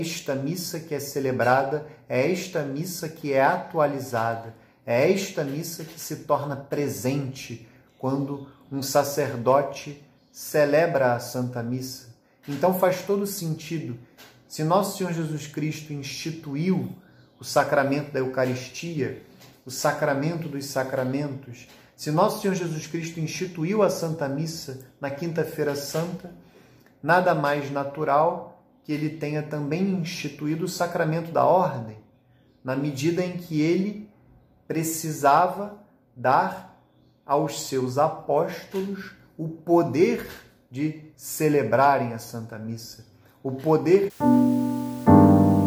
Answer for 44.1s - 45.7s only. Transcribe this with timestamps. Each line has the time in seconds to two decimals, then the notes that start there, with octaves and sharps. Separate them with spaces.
44.20 B2 B3 D4
45.06 G2 D#3 G#3 B3 D4